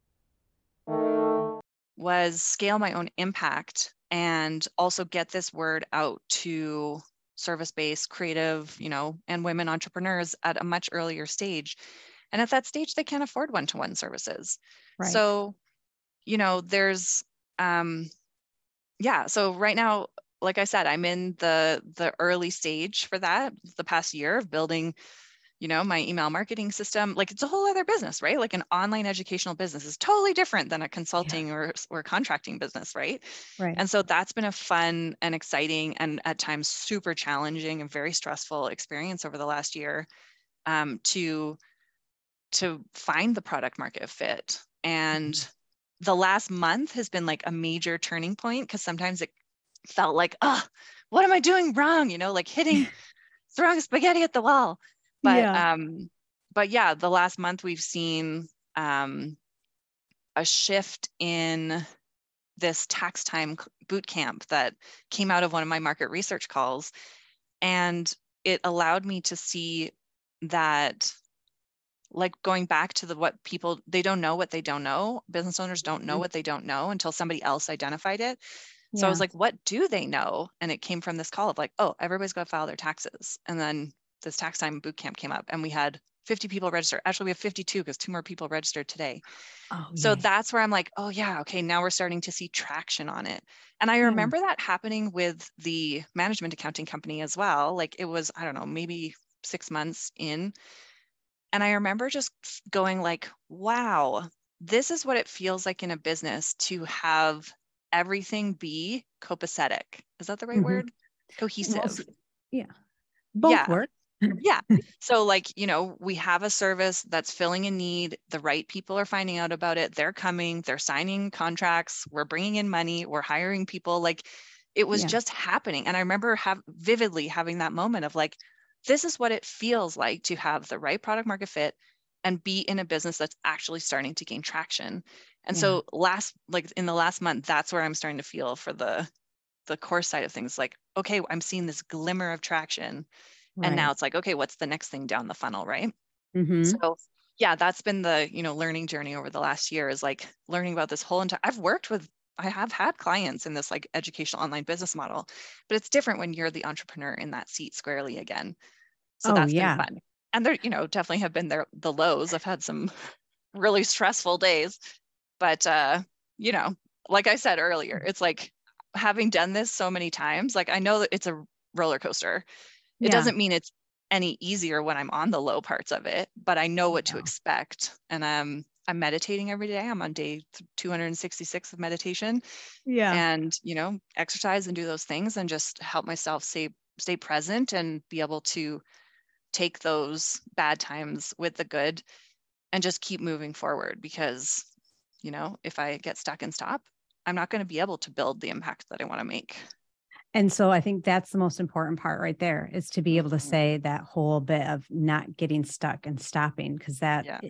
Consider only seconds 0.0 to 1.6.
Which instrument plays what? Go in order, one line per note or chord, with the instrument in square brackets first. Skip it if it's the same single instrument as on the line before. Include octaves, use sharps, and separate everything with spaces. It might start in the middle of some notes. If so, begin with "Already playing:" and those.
[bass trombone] D#3 [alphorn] A3